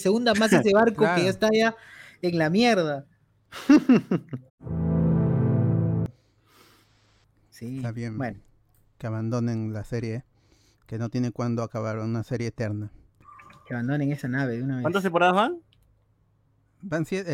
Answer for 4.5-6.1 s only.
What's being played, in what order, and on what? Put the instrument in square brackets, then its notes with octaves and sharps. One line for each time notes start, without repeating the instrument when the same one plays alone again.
[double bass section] E2 A2 C3 E3 A3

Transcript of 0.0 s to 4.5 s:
se hunda más ese barco Claro. que ya está ya en la mierda.